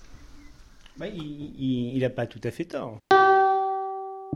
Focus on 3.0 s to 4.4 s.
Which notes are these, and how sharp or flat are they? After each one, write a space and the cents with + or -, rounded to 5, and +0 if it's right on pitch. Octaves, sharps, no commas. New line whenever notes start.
G4 -30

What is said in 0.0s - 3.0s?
Il n'a pas tout à fait tort.